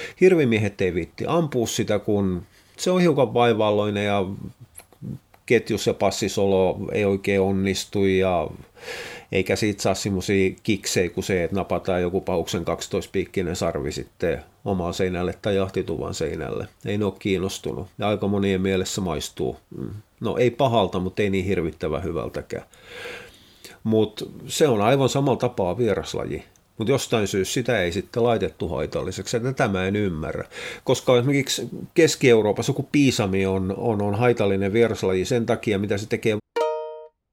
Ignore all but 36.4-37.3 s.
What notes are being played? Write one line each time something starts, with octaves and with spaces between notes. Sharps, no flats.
A#4 D#5